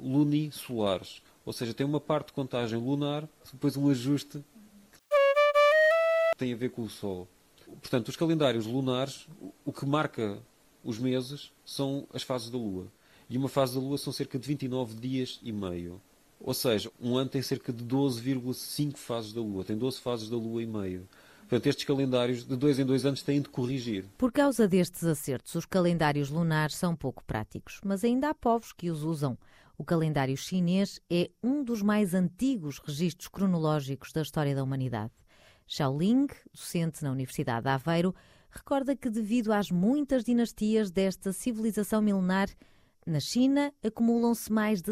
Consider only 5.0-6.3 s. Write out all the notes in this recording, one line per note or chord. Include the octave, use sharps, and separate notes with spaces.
D5
C#5
D5
D5
D#5
E5